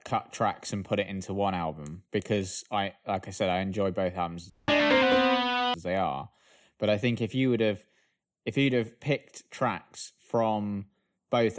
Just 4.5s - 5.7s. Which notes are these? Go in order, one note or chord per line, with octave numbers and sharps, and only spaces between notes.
G#3 D4
A3
A#3 C4
B3
C4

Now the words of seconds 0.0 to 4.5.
cut tracks and put it into one album because I, like I said, I enjoy both albums